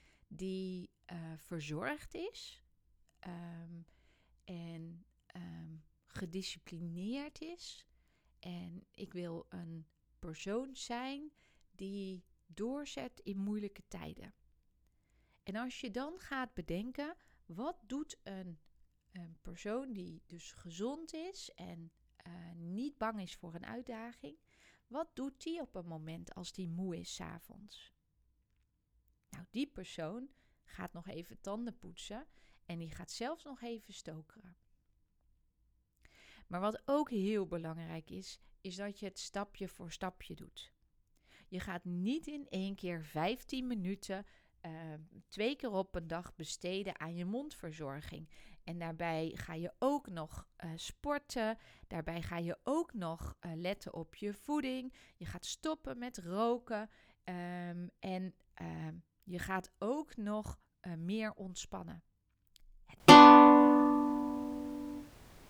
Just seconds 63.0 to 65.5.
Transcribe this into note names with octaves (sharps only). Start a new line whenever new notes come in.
B3 D4 C6 C#6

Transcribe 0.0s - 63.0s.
die uh, verzorgd is um, en um, gedisciplineerd is. En ik wil een persoon zijn die doorzet in moeilijke tijden. En als je dan gaat bedenken, wat doet een, persoon die dus gezond is en uh, niet bang is voor een uitdaging, wat doet die op een moment als die moe is s'avonds? Nou, die persoon gaat nog even tanden poetsen en die gaat zelfs nog even stokeren. Maar wat ook heel belangrijk is, is dat je het stapje voor stapje doet. Je gaat niet in één keer 15 minuten uh, twee keer op een dag besteden aan je mondverzorging. En daarbij ga je ook nog uh, sporten. Daarbij ga je ook nog uh, letten op je voeding. Je gaat stoppen met roken. Um, en ehm, je gaat ook nog meer ontspannen. Het